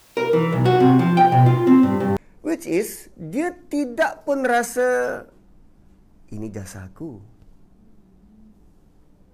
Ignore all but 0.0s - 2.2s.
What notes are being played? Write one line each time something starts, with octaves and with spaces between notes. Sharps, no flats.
A#4
E3
B1
F#4
C3
F3
G5
B2
F4
C4
G2
G2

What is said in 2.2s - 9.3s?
which is dia tidak pun rasa ini jasa aku